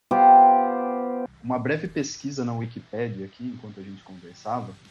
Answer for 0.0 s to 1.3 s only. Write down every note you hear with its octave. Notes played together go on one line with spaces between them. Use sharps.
B3 F4 G4 C5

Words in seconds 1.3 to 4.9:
uma breve pesquisa na Wikipédia aqui, enquanto a gente conversava,